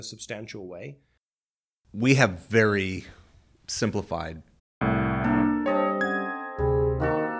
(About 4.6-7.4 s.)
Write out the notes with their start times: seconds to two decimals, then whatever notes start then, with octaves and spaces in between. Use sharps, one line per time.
4.81 C2 A2
5.24 A#3 D4 A4 A#4
5.66 G3 C4 C#5 D#5 A5
6.01 C#4 F#5 G#6
6.58 D2 C3 G3 G#4
7.00 D#3 A#3 F#4 A4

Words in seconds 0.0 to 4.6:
substantial way. We have very simplified